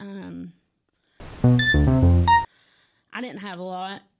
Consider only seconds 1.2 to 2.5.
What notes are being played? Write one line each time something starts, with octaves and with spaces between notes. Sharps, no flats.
B2
A6
D2
C3
F2
A#5